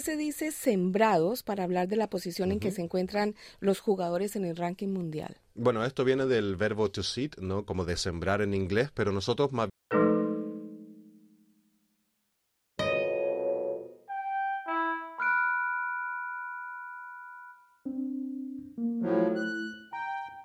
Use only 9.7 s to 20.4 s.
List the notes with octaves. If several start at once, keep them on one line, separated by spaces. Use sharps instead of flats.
F3 G#3 A3 D#4 A4 B4
C2 F2 B2 C#5 D#5
G5
E4
B5 F6 F#6 D7
C4 D4
A#3
A2 F3 F#3 A3 E4
F#6
G5 A#5